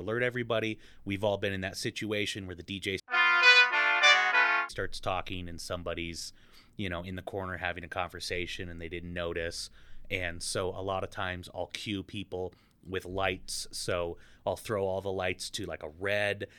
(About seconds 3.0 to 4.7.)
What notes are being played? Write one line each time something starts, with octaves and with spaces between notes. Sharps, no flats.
B3 F4
B3 F4 B4
A3 D4 F4
G#3 B3 F#4 D5
A3 C#4 F4 B4